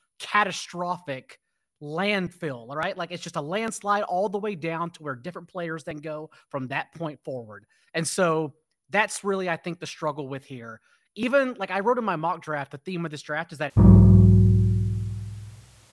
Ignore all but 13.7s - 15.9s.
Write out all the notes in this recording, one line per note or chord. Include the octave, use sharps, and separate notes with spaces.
B1 G#2 E3 F#3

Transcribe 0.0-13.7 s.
catastrophic landfill all right like it's just a landslide all the way down to where different players then go from that point forward and so that's really i think the struggle with here even like I wrote in my mock draft, the theme of this draft is that